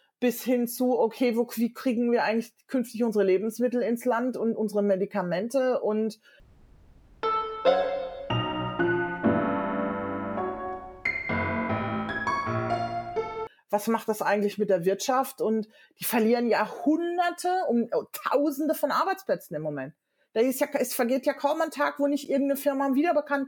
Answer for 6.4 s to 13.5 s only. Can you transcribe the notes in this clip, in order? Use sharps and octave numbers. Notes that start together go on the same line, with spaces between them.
A4
C5 C#5 F5 F#5
B1 D#4 F7
F3 F#6
G2 E3 A3 B3 C#4 D4
F#4 C#5
C7
F#1
A1
G#6
C#6
A#1
F5
A4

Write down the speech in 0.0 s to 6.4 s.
bis hin zu, okay, wo, wie kriegen wir eigentlich künftig unsere Lebensmittel ins Land und unsere Medikamente und